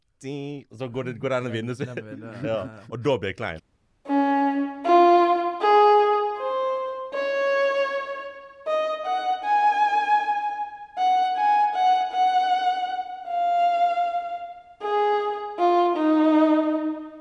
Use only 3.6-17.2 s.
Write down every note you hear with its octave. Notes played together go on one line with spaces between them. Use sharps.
C#4
F4
G#4
C5
C#5
D#5
F#5
G#5
F#5
G#5
F#5
F#5
F5
G#4
F4
D#4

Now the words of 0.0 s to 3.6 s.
Og så går, det, går denne vinduet Den vinduet, ja. Og da blir jeg klein.